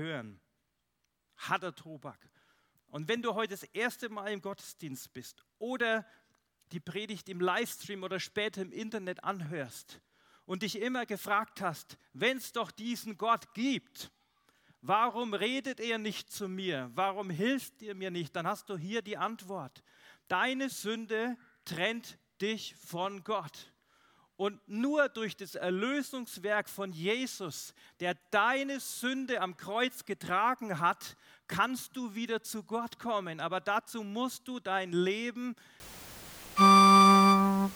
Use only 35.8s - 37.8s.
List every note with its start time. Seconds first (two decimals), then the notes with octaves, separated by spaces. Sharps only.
36.58 G3 D6